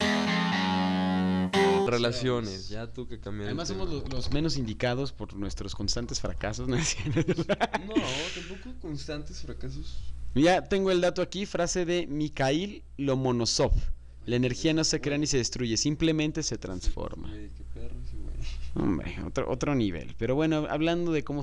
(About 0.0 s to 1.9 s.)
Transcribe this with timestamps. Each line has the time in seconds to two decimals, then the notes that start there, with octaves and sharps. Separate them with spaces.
0.01 E2 G#3
0.27 F2
0.52 F#2
1.53 F2 G3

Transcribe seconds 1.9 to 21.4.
relaciones. Ya toca cambiar. el Además somos los, los menos indicados por nuestros constantes fracasos. ¿no? No, tampoco constantes fracasos. Ya tengo el dato aquí, frase de Mikhail Lomonosov. La energía no se crea ni se destruye, simplemente se transforma. Güey, qué perro ese güey. Hombre, otro, otro nivel. Pero bueno, hablando de cómo